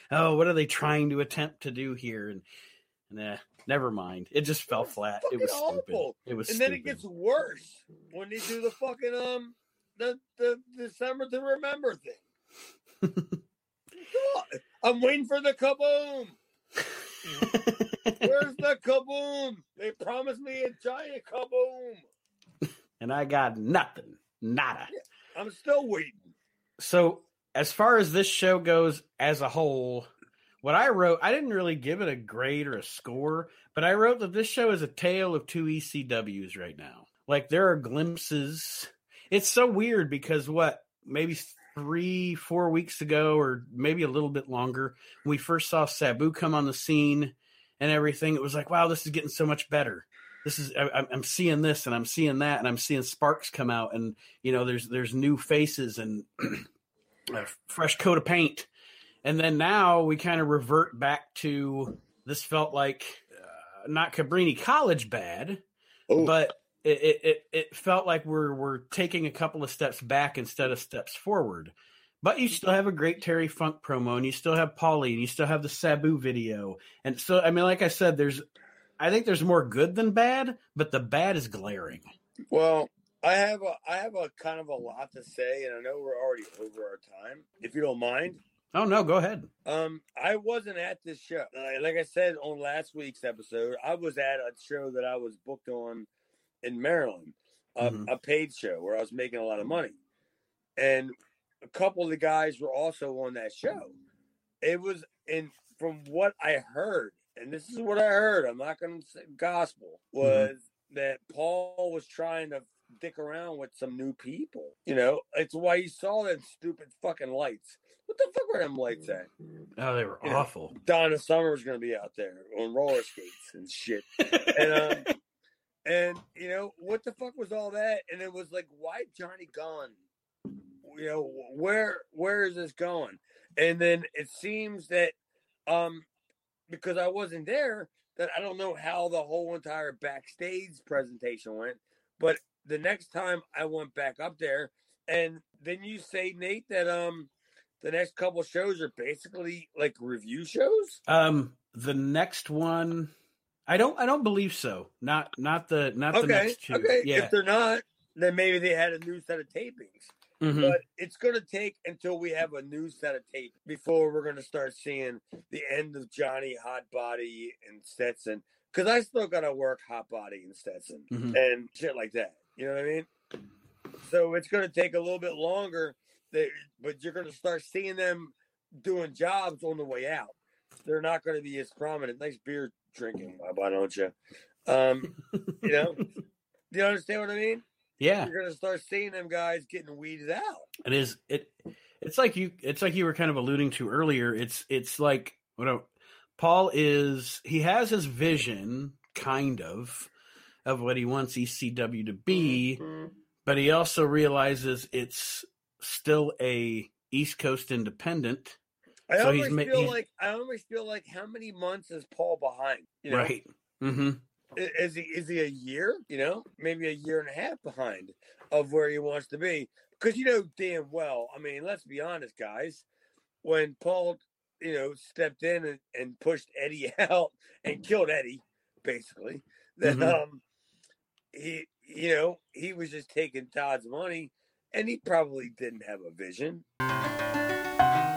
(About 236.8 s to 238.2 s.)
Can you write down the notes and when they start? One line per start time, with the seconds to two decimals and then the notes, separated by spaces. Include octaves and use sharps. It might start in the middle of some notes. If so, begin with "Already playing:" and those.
Already playing: C3
236.89 A2
237.04 D4
237.19 A2
237.34 D4
237.49 F#4
237.64 F#4
237.79 C3 F#5
237.95 D#3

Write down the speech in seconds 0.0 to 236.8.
oh, what are they trying to attempt to do here? And nah, never mind. It just fell flat. It was stupid. awful. It was and stupid. then it gets worse when they do the fucking um the the December to remember thing. I'm waiting for the kaboom. Where's the kaboom? They promised me a giant kaboom. and I got nothing. Nada. I'm still waiting. So as far as this show goes as a whole, what I wrote, I didn't really give it a grade or a score, but I wrote that this show is a tale of two ECWs right now. Like there are glimpses. It's so weird because what maybe three, four weeks ago, or maybe a little bit longer, we first saw Sabu come on the scene and everything, it was like, wow, this is getting so much better. This is I, I'm seeing this and I'm seeing that and I'm seeing sparks come out and you know there's there's new faces and a fresh coat of paint. And then now we kind of revert back to this felt like uh, not Cabrini College bad, Oh. but it, it, it, felt like we're we're taking a couple of steps back instead of steps forward. But you still have a great Terry Funk promo, and you still have Paulie, and you still have the Sabu video, and so I mean, like I said, there's I think there's more good than bad, but the bad is glaring. Well, I have a I have a kind of a lot to say, and I know we're already over our time. If you don't mind, Oh no, go ahead. um, I wasn't at this show. Like I said on last week's episode, I was at a show that I was booked on in Maryland, a, Mhm. a paid show where I was making a lot of money, and a couple of the guys were also on that show. It was, and from what I heard, and this is what I heard, I'm not going to say gospel, was that Paul was trying to dick around with some new people. You know, it's why you saw that stupid fucking lights. What the fuck were them lights at? Oh, they were Yeah. awful. Donna Summer was gonna be out there on roller skates and shit. And um and you know, what the fuck was all that? And it was like, why Johnny Gunn? You know, where where is this going? And then it seems that um because I wasn't there, that I don't know how the whole entire backstage presentation went, but the next time I went back up there, and then you say, Nate, that um the next couple shows are basically like review shows. Um, the next one, I don't, I don't believe so. Not, not the, not the next two. okay. Yeah. If they're not, then maybe they had a new set of tapings. Mhm. But it's going to take until we have a new set of tape before we're going to start seeing the end of Johnny Hot Body and Stetson. Because I still got to work Hot Body and Stetson Mhm. and shit like that. You know what I mean? So it's going to take a little bit longer, that, but you're going to start seeing them doing jobs on the way out. They're not going to be as prominent. Nice beer drinking, why don't you? Um, you know, do you understand what I mean? Yeah, You're going to start seeing them guys getting weeded out. it is. It, it's like you, it's like you were kind of alluding to earlier. It's, it's like, what Paul is, he has his vision, kind of, of what he wants ECW to be, but he also realizes it's still a East Coast independent. I So ma- feel like I always feel like how many months is Paul behind? You know, Right. Mm-hmm. Is he is he a year? You know, maybe a year and a half behind of where he wants to be. Because you know damn well. I mean, let's be honest, guys. When Paul, you know, stepped in and, and pushed Eddie out and killed Eddie, basically, then Mhm. um, he, you know, he was just taking Todd's money, and he probably didn't have a vision